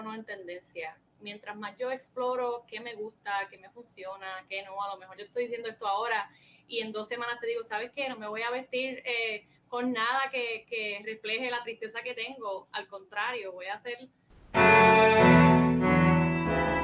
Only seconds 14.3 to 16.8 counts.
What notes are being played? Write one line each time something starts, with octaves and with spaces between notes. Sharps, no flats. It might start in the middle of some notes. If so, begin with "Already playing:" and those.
F#2 C#3 F#3 A3 A4
E2 B2 F#3
E2 D3 F#3 E4
D2 C#3 E3